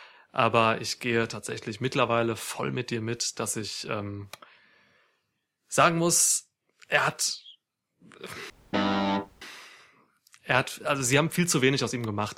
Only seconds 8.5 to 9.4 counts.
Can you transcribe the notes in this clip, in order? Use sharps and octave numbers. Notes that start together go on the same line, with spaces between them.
G2 G3 B3 D#4